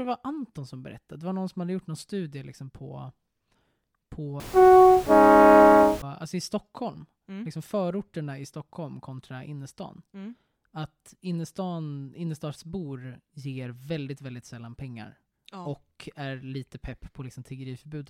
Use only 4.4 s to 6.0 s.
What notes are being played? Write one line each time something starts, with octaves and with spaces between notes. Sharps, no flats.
F#4
G#3 C#4 D#4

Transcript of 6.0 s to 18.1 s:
alltså i Stockholm. Mm. Liksom förorterna i Stockholm kontra innerstan. Mm. Att innerstan, innerstadsbor ger väldigt, väldigt sällan pengar. Ja. Och är lite pepp på liksom tiggeriförbud